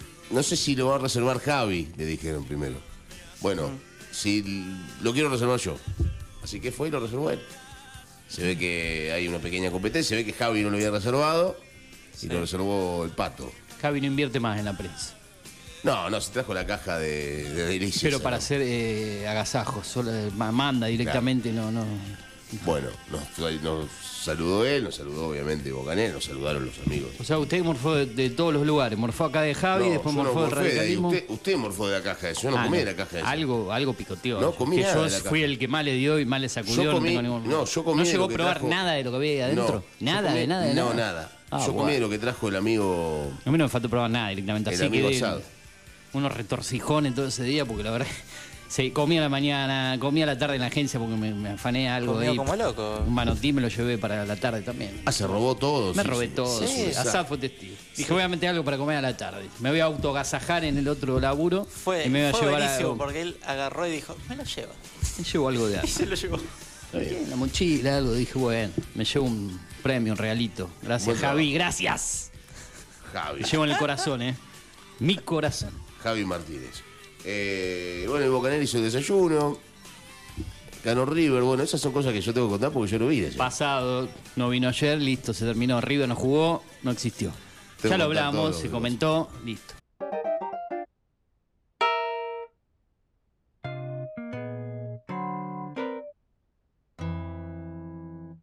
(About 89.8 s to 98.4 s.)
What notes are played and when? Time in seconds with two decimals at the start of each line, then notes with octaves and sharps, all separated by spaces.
90.00 C#4 G4 D5
90.12 A4 A#4 D#5 G5
90.24 D#4 D#5 E5 G5
90.41 G4 C5 A#5
90.53 F5
90.70 D4 F4 F5 G5
91.81 A#4 E5
93.64 C3 D4 F4 D#5 F5
94.17 A#3
94.33 A#2 B3 G#4
95.09 D3 F#3 D4 C5 F#5 B5 C6
95.76 C4 A#4 B4 D5
96.99 F2 E3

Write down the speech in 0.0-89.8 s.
no sé si lo va a reservar Javi, le dijeron primero. Bueno, si lo quiero reservar yo. Así que fue y lo reservó él. Se ve que hay una pequeña competencia, se ve que Javi no lo había reservado y lo reservó el pato. Javi no invierte más en la prensa. No, no, se trajo la caja de, de delicias. Pero para ¿no? hacer eh, agasajos, solo, eh, ma- manda directamente, no, no. Bueno, nos, nos saludó él, nos saludó obviamente Bocanera, nos saludaron los amigos. O sea, usted morfó de, de todos los lugares. Morfó acá de Javi, No, después no morfó del morfé de radicalismo. Usted, usted morfó de la caja esa, yo no Ah, comí de la caja esa. Algo, algo picoteó. No comí que nada yo de la fui caja. el que más le dio y más le sacudió. Yo comí- tengo ningún- no, yo comí ¿No de llegó a probar trajo- nada de lo que había ahí adentro? No, nada, comí- de nada, de No, nada. Ah, yo comí de lo que trajo el amigo. A mí no me faltó probar nada directamente. El así amigo que asado. unos retorcijones todo ese día, porque la verdad. Sí, comía a la mañana, comía a la tarde en la agencia porque me, me afané algo Comió ahí. como loco. Un manotín me lo llevé para la tarde también. Ah, se robó todo. Me sí, robé sí. todo, Sí, sí. fue testigo. Dije, voy a meter algo para comer a la tarde. Me voy a autogasajar en el otro laburo. Fue, y me voy a fue llevar buenísimo a, porque él agarró y dijo, me lo llevo. me llevo algo de Y algo. se lo llevó. Bien, La mochila, algo. Dije, bueno, me llevo un premio, un regalito. Gracias, Buen Javi, gracias. Javi. Me llevo en el corazón, ¿eh? Mi corazón. Javi Martínez. Eh, bueno, el Bocanera hizo el desayuno. Ganó River. Bueno, esas son cosas que yo tengo que contar porque yo lo vi. ayer. Pasado, no vino ayer, listo, se terminó. River no jugó, no existió. Tengo ya lo hablamos, se comentó, listo.